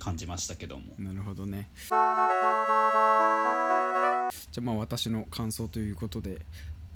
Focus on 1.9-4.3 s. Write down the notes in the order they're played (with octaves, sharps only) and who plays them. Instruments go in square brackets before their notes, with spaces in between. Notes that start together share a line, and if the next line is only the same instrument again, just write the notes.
[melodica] A3 F#4 A4
F#4
C#5 E5
A3
A3
A3
E4
B3
F#4
B3 C#5
D5
E5